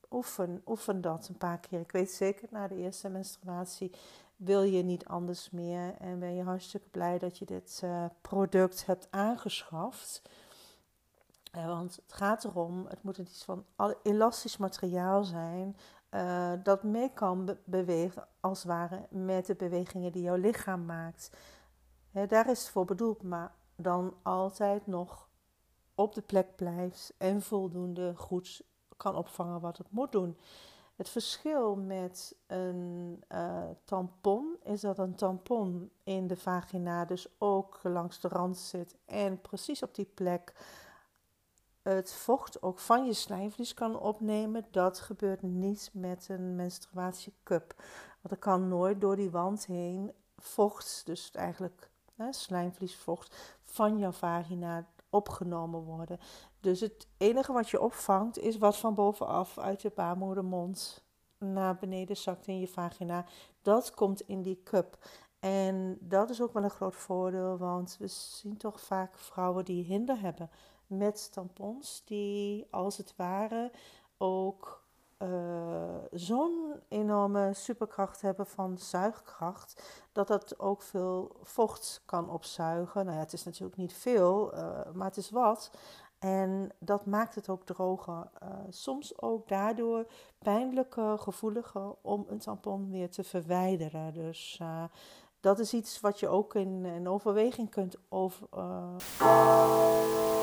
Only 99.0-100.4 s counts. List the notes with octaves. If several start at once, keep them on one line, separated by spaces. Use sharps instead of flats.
C3 E3 A3